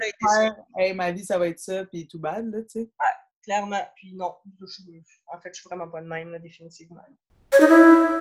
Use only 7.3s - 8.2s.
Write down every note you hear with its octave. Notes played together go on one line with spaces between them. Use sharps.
C#5
D#4
E4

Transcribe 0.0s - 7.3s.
hey, ma vie, ça va être ça, puis tout bad, là, tu sais. clairement. Puis non, en fait, je suis vraiment pas de même, là, définitivement.